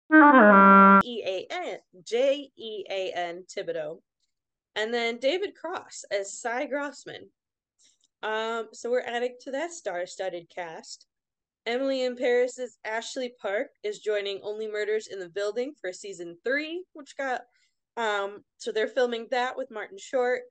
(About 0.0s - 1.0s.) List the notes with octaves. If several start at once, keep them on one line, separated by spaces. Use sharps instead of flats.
D#4
D4
C4
G#3
G3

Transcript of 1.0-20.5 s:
E A N J E A N Thibodeau, and then David Cross as Cy Grossman. Um, so we're adding to that star-studded cast. Emily in Paris's Ashley Park is joining Only Murders in the Building for season three, which got um so they're filming that with Martin Short